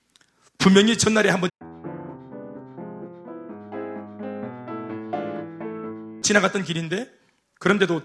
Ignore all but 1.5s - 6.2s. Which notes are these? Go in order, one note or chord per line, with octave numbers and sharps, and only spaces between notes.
E2
D3 F3 B3 E4
C3
G#3 B3 D4
C3
F3 G#3
F3
B3 E4
G#2
G#3 C4 E4 G#4
G#2
G#3 C4
B2
A3 E4 A4
A2
E3 G#3 D4 F4
E3
A3 E4 A4
A2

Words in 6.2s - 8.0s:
지나갔던 길인데, 그런데도